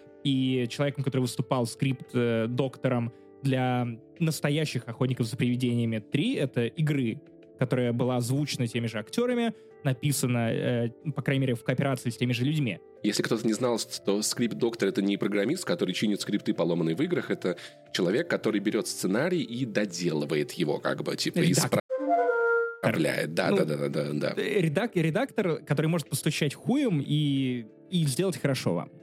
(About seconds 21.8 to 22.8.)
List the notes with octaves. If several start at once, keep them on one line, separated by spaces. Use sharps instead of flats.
C5
D4
F5
B4
A#4